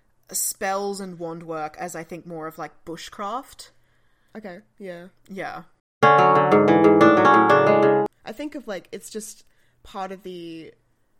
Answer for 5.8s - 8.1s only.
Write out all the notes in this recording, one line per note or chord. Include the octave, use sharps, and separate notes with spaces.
D3 C#4
F#3
D3
G#2
E3
G#2
A2 D4
F#3
C#4
A2
C#3 D4
G#3
C#3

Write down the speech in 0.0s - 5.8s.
spells and wand work as I think more of like bushcraft. okay, yeah. Yeah.